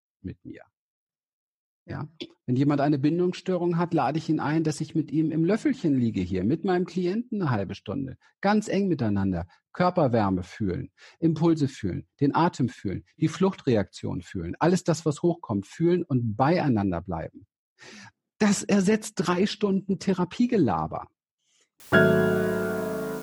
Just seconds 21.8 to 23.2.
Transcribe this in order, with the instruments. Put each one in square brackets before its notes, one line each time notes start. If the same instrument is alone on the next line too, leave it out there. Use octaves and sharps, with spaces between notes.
[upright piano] G#1 F#3 A3 F6 F#6 G#6